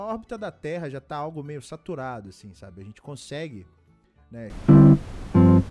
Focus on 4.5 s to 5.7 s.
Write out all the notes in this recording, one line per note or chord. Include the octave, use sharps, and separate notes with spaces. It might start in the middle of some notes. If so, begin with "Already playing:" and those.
D3 G3 C4 E4
G2 F3 C4